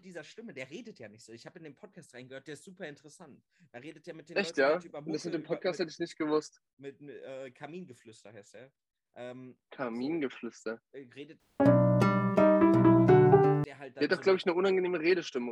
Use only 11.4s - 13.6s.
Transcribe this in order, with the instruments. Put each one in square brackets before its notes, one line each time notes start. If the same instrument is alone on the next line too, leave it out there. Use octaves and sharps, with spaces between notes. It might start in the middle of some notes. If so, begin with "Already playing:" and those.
[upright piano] C#4
[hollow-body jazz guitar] B1 [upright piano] D4
[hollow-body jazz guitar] G3
[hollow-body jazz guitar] G3 [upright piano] D#4
[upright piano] E4
[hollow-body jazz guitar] B1
[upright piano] E4
[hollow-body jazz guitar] D3 [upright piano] F#4
[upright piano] G4
[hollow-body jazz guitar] D3